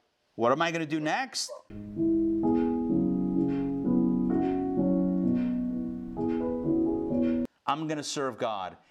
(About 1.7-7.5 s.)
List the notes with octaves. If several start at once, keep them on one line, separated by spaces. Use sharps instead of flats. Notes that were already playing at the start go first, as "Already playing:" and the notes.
Already playing: G#2
E3 G#3
E2 G#4
C#3 F#3
C#3
F#3 B3
F#2 F#4
F#3 C#4
B2
B3
E2 G#4
B4
C#3 E3 C#4 F#4
G#4
E2 C#5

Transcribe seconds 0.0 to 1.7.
What am I going to do next?